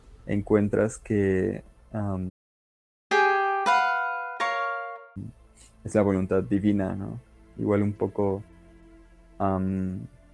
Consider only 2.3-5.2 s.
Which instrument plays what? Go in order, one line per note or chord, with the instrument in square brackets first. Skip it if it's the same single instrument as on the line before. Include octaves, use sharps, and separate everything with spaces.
[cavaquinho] G4 G#4 G5 G#5
B4 F5 F#5
A#4 C#5 F5 C#6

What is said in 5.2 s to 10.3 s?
es la voluntad divina, ¿no? Igual un poco